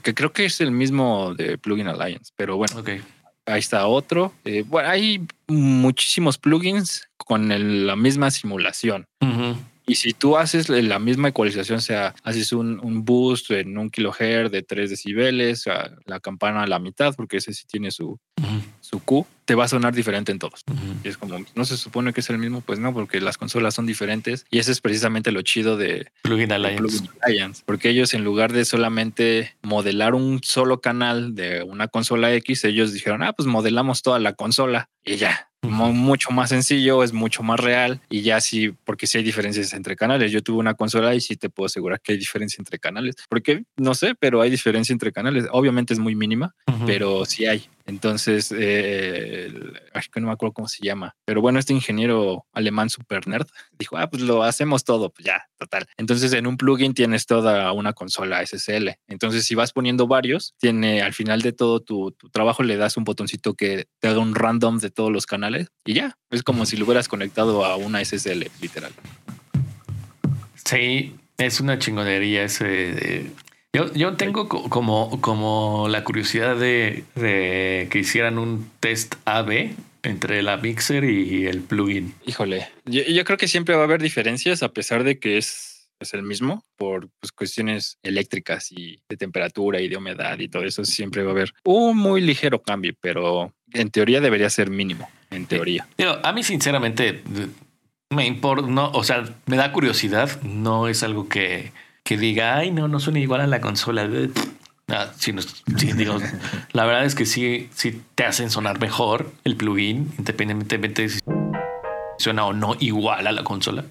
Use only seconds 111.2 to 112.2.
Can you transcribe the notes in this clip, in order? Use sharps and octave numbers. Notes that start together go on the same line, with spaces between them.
D3 D#3 F3 G#3 C5
B4 E5 F5 G5 A#5 B5
A#4 C5 D#5 G#5 A#5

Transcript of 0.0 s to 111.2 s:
Que creo que es el mismo de Plugin Alliance, pero bueno. Ok. Ahí está otro. Eh, bueno, hay muchísimos plugins con el- la misma simulación. Y si tú haces la misma ecualización, o sea, haces un, un boost en un kilohertz de 3 decibeles, la campana a la mitad, porque ese sí tiene su, su Q, te va a sonar diferente en todos. Y es como, no se supone que es el mismo, pues no, porque las consolas son diferentes. Y ese es precisamente lo chido de Plugin Alliance. Alliance. Porque ellos, en lugar de solamente modelar un solo canal de una consola X, ellos dijeron, ah, pues modelamos toda la consola y ya mucho más sencillo, es mucho más real y ya sí, porque sí hay diferencias entre canales. Yo tuve una consola y sí te puedo asegurar que hay diferencia entre canales, porque no sé, pero hay diferencia entre canales. Obviamente es muy mínima, pero sí hay. Entonces, eh, no me acuerdo cómo se llama, pero bueno, este ingeniero alemán super nerd dijo, ah, pues lo hacemos todo, pues ya, total. Entonces, en un plugin tienes toda una consola SSL. Entonces, si vas poniendo varios, tiene al final de todo tu, tu trabajo le das un botoncito que te haga un random de todos los canales y ya, es como si lo hubieras conectado a una SSL, literal. Sí, es una chingonería ese. Yo, yo tengo como, como la curiosidad de, que hicieran un test AB entre la mixer y el plugin. Híjole, yo, creo que siempre va a haber diferencias a pesar de que es, es el mismo por pues, cuestiones eléctricas y de temperatura y de humedad y todo eso. Siempre va a haber un muy ligero cambio, pero en teoría debería ser mínimo, en teoría. a mí sinceramente me importa, no, o sea, me da curiosidad, no es algo que que diga, ay, no, no suena igual a la consola. Ah, digo, la verdad es que sí, sí te hacen sonar mejor el plugin, independientemente de si